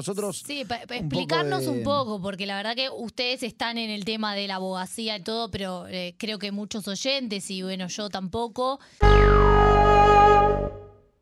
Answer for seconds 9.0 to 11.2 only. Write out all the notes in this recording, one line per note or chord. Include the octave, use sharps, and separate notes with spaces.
G1 G#4